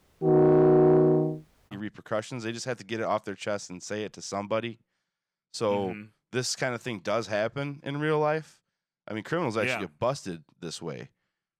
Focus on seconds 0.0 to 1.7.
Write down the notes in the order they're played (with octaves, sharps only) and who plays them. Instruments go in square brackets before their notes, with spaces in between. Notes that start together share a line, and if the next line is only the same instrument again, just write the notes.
[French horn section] D#3 B3 F#4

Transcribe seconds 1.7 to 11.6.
see repercussions. They just have to get it off their chest and say it to somebody. So mhm. this kind of thing does happen in real life. I mean, criminals actually Yeah. get busted this way.